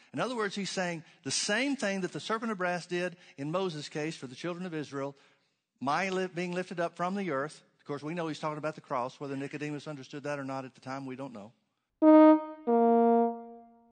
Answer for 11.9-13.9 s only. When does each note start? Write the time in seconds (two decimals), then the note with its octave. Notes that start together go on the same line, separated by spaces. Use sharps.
12.02 D#4
12.68 A#3